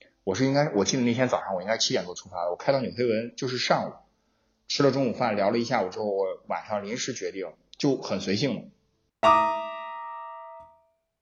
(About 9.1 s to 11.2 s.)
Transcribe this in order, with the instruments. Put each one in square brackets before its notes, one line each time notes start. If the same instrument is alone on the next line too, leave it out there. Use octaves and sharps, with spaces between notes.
[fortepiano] E5 A#5 D6 D#6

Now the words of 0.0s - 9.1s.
我是应该我记得那天早上我应该七点多出发的，我开到纽黑文就是上午，吃了中午饭聊了一下午之后，我晚上临时决定就很随性，